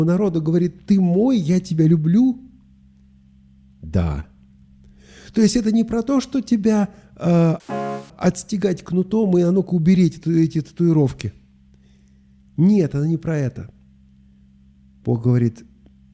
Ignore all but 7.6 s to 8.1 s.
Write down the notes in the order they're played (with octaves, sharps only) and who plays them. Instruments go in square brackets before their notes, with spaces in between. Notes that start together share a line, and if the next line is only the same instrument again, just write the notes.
[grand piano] C#3 G#3 C#4 F4